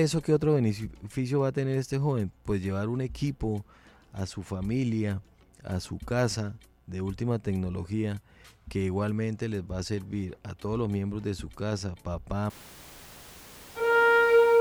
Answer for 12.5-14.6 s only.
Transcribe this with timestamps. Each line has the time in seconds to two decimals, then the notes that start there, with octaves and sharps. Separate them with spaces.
13.80 A#4